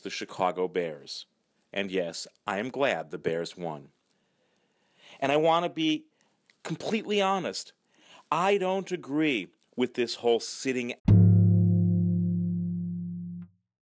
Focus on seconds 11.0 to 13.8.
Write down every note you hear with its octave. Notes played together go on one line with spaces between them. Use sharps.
G#2 F3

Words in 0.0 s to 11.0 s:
the Chicago Bears. And yes, I am glad the Bears won. And I want to be completely honest. I don't agree with this whole sitting